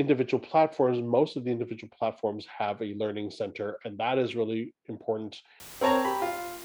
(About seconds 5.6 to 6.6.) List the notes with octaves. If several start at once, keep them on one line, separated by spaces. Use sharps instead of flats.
C4 A#4 C#5 A5 A#5
G4 B5
F4